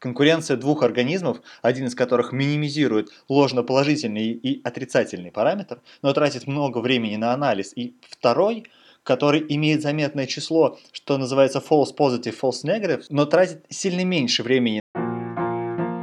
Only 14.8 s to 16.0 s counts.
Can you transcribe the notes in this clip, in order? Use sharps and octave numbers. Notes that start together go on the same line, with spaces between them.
A#2 F3 A#3 F#4
A#2 F3 A#3 F4
F3 A#3